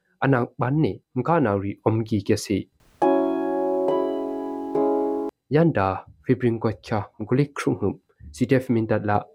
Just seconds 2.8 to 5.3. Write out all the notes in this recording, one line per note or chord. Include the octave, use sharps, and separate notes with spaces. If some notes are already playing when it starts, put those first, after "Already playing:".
F#3 C#4 E4 G#5
G#3 E4 B5
G#3 C#4 E4